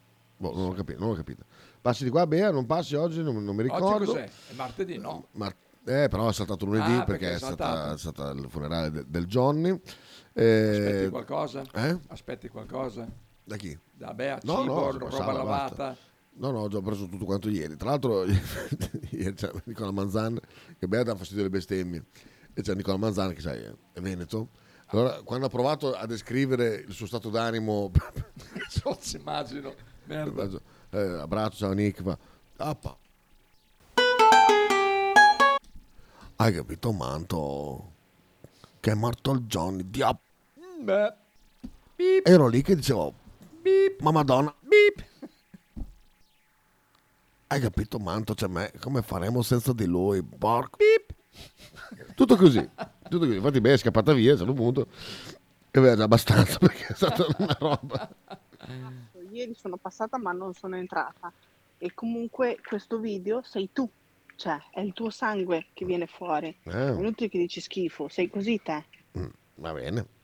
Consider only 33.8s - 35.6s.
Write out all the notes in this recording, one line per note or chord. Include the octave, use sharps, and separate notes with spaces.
B4
A4
G5
G#4
G4
G#5
C#5